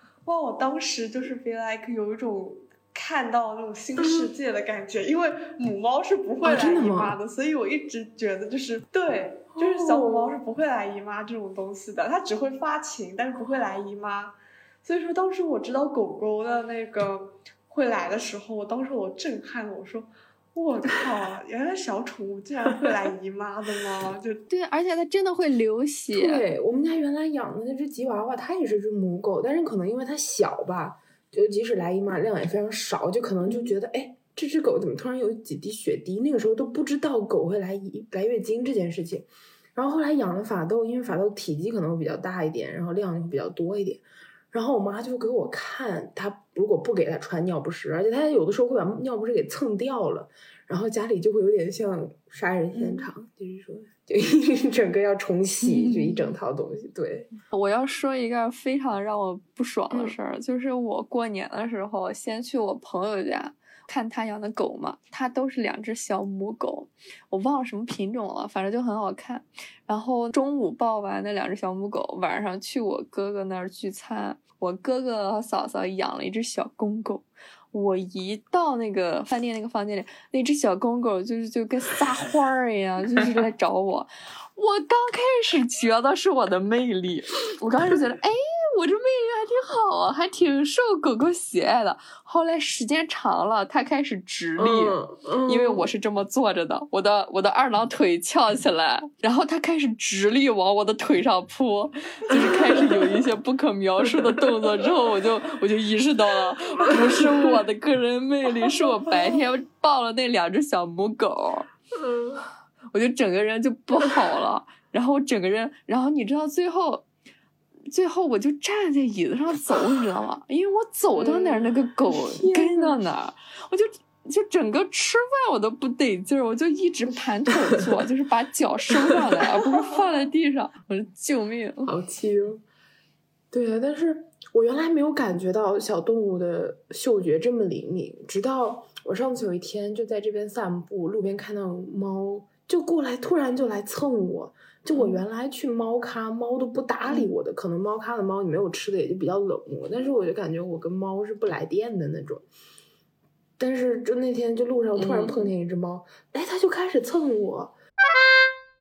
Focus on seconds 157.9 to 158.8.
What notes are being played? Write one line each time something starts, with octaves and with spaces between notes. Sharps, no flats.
G5
C#5
E5
C5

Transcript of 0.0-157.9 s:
哇，我当时就是 feel like 有一种 看到那种新世界的感觉，因为母猫是不会来姨妈的，所以我一直觉得就是对。就是小母猫是不会来姨妈这种东西的，它只会发情，但是不会来姨妈。所以说当时我知道狗狗的那个会来的时候，我当时我震撼了，我说我靠，原来小宠物竟然会来姨妈的吗？就对，而且它真的会流血。对我们家原来养的那只吉娃娃，它也是只母狗，但是可能因为它小吧，就即使来姨妈量也非常少，就可能就觉得哎，这只狗怎么突然有几滴血滴？那个时候都不知道狗会来姨来月经这件事情。然后后来养了法斗，因为法斗体积可能会比较大一点，然后量会比较多一点。然后我妈就给我看，她如果不给她穿尿不湿，而且她有的时候会把尿不湿给蹭掉了，然后家里就会有点像杀人现场，就是说，就一整个要重洗，就一整套东西。对，我要说一个非常让我不爽的事儿，就是我过年的时候先去我朋友家。看他养的狗嘛，他都是两只小母狗，我忘了什么品种了，反正就很好看。然后中午抱完那两只小母狗，晚上去我哥哥那儿聚餐，我哥哥和嫂嫂养了一只小公狗。我一到那个饭店那个房间里，那只小公狗就是就跟撒欢儿一样，就是来找我。我刚开始觉得是我的魅力，我刚开始觉得，哎。我这魅力还挺好啊，还挺受狗狗喜爱的。后来时间长了，它开始直立，嗯因为我是这么坐着的，我的我的二郎腿翘起来，然后它开始直立往我的腿上扑，就是开始有一些不可描述的动作。之后我就我就意识到了，不是我的个人魅力，是我白天抱了那两只小母狗。嗯我就整个人就不好了，然后我整个人，然后你知道最后，最后我就站在椅子上走，你知道吗？因为我走到哪儿，那个狗跟到哪儿，我就就整个吃饭我都不得劲儿，我就一直盘腿坐，就是把脚收上来，而不是放在地上。我说救命！好气哦。对啊，但是我原来没有感觉到小动物的嗅觉这么灵敏，直到我上次有一天就在这边散步，路边看到猫就过来，突然就来蹭我。就我原来去猫咖，猫都不搭理我的，可能猫咖的猫你没有吃的也就比较冷漠，但是我就感觉我跟猫是不来电的那种。但是就那天就路上突然碰见一只猫，哎、它就开始蹭我，